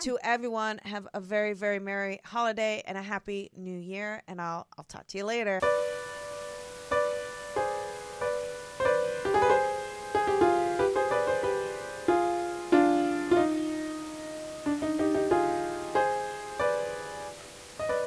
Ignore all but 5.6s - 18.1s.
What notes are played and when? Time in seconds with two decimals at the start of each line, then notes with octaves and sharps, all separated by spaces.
5.62 B4 D5
6.91 B4 D5
7.56 G#4 C5
8.21 B4 D5
8.80 C5
8.85 B4 D5
9.25 G4
9.34 G#4
9.42 B4
9.49 G#4 C5
10.15 G#4
10.27 G4
10.41 F4 G#4
10.79 G4 B4
10.96 G#4 C5
11.11 B4 D5
11.27 G#4 C5
11.43 G4 B4
12.08 F4 G#4
12.72 D4 F4
13.31 F4
13.37 D#4
14.66 D4
14.82 D#4
14.99 D#4 G4
15.14 D#4 G4
15.31 F4 G#4
15.95 G#4 C5
16.60 B4 D5
17.79 D#5
17.89 B4 D5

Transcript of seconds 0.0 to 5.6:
to everyone, have a very very merry holiday and a happy New Year. And I'll I'll talk to you later.